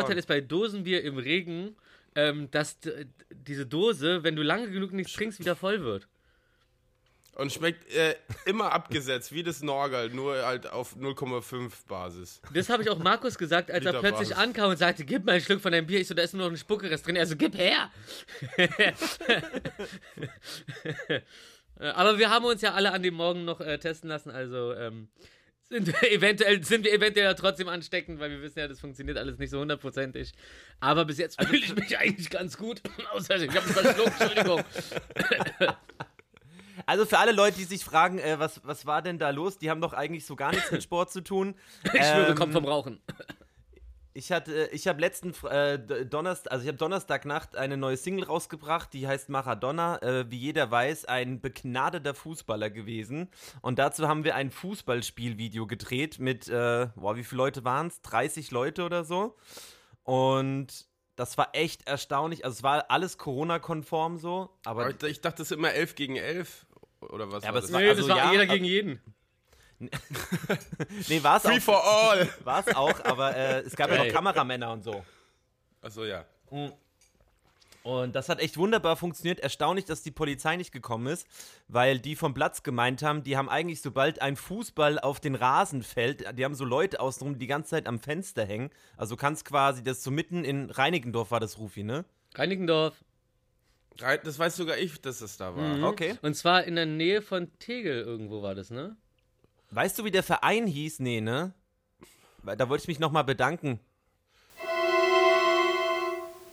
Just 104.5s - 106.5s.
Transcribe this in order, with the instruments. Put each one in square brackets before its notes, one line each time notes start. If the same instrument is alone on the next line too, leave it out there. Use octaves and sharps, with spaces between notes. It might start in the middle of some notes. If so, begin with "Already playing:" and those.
[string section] F4 F#4 E5 C6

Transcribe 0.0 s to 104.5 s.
Vorteil ist bei Dosenbier im Regen, ähm, dass diese Dose, wenn du lange genug nichts trinkst, wieder voll wird. Und schmeckt äh, immer abgesetzt, wie das Norgal, nur halt auf 0,5 Basis. Das habe ich auch Markus gesagt, als er plötzlich Basis. ankam und sagte, gib mal einen Schluck von deinem Bier. Ich so, da ist nur noch ein Spuckerest drin. Er so, gib her. Aber wir haben uns ja alle an dem Morgen noch äh, testen lassen, also ähm, sind wir eventuell sind wir eventuell ja trotzdem ansteckend, weil wir wissen ja, das funktioniert alles nicht so hundertprozentig. Aber bis jetzt fühle ich mich eigentlich ganz gut. Außer ich habe verschluckt, Entschuldigung. Also für alle Leute, die sich fragen, äh, was, was war denn da los? Die haben doch eigentlich so gar nichts mit Sport zu tun. Ich schwöre, Ähm, kommt vom Rauchen. Ich hatte, ich habe letzten äh, Donnerstag, also ich habe Donnerstagnacht eine neue Single rausgebracht, die heißt Maradona. Äh, wie jeder weiß, ein begnadeter Fußballer gewesen. Und dazu haben wir ein Fußballspielvideo gedreht mit, äh, boah, wie viele Leute waren es? 30 Leute oder so. Und das war echt erstaunlich. Also es war alles Corona-konform so, aber Aber ich, ich dachte, das ist immer 11 gegen 11. Oder was Ja, war aber das? es war- Nee, also das war ja, jeder gegen jeden. nee, war es Free auch, for all! war's auch, aber äh, es gab ja Geil. noch Kameramänner und so. Achso, ja. Und das hat echt wunderbar funktioniert. Erstaunlich, dass die Polizei nicht gekommen ist, weil die vom Platz gemeint haben, die haben eigentlich, sobald ein Fußball auf den Rasen fällt, die haben so Leute außenrum, die die ganze Zeit am Fenster hängen. Also du kannst quasi, das so mitten in Reinickendorf war das Rufi, ne? Reinickendorf. Drei- Das weiß sogar ich, dass es da war. Okay. Und zwar in der Nähe von Tegel irgendwo war das, ne? Weißt du, wie der Verein hieß? Nee, ne? Da wollte ich mich nochmal bedanken.